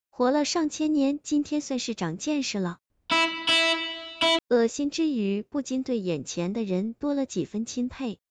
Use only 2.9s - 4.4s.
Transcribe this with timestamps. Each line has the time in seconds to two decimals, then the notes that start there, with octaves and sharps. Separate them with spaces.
3.12 E4
3.49 E4
4.22 E4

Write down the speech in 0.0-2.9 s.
活了上千年，今天算是长见识了。